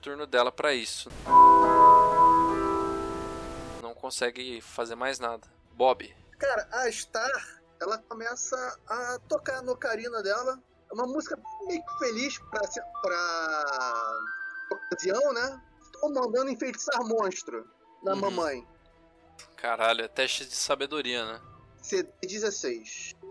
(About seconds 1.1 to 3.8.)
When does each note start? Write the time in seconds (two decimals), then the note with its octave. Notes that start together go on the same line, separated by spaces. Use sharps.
1.26 E3 G3 C4 B4
1.61 E3 D#4 E4 G#4
2.12 E4
2.49 G4 A4